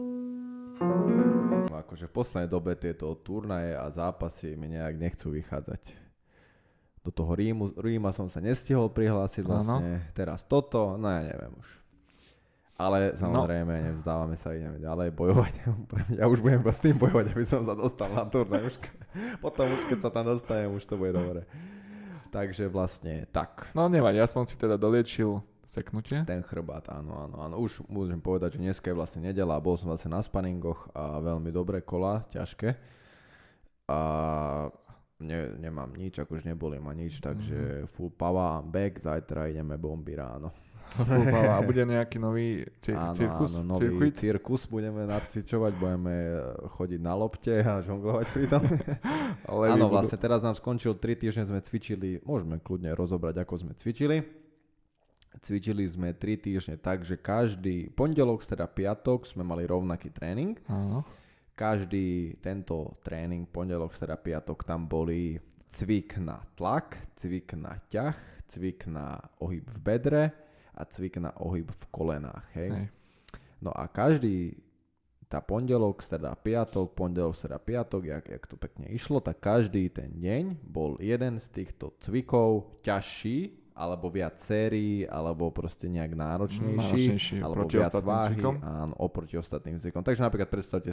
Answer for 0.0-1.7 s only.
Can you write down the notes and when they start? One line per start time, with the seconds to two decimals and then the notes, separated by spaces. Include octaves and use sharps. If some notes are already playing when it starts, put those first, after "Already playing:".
Already playing: B3
0.81 F3
0.90 F#3
0.98 G#3
1.08 A#3
1.18 B3
1.30 B3
1.41 B3
1.52 F#3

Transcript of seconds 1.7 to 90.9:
akože v poslednej dobe tieto turnaje a zápasy mi nejak nechcú vychádzať. Do toho Rímu, Ríma som sa nestihol prihlásiť vlastne, teraz toto, no ja neviem už. Ale No. samozrejme, nevzdávame sa, ideme ďalej bojovať. Ja už budem s tým bojovať, aby som sa dostal na turnaj. Už, potom už keď sa tam dostanem, už to bude dobre. Takže vlastne tak. No nevadí, aspoň si teda doliečil seknutie. Ten chrbát, áno, áno, áno. Už môžem povedať, že dneska je vlastne nedela a bol som vlastne na spinningoch a veľmi dobré kola, ťažké. A ne, nemám nič, akože neboli ma nič, takže full power, I'm back, zajtra ideme bomby ráno. A bude nejaký nový ci- áno, cirkus? áno, nový Circuit? cirkus budeme nacvičovať, budeme eh, chodiť na lopte a žonglovať pri tom. Ale áno, budú- vlastne teraz nám skončil 3 týždne sme cvičili, môžeme kľudne rozobrať, ako sme cvičili. Cvičili sme 3 týždne tak, že každý pondelok, teda piatok sme mali rovnaký tréning. Áno. Každý tento tréning, pondelok, teda piatok, tam boli cvik na tlak, cvik na ťah, cvik na ohyb v bedre a cvik na ohyb v kolenách. Hej? Hej. No a každý tá pondelok, streda, piatok, pondelok, streda, piatok, jak, jak to pekne išlo, tak každý ten deň bol jeden z týchto cvikov ťažší, alebo viac sérií, alebo proste nejak náročnejší, Náročnejší alebo proti viac váhy, cvikom. áno, oproti ostatným cvikom. Takže napríklad predstavte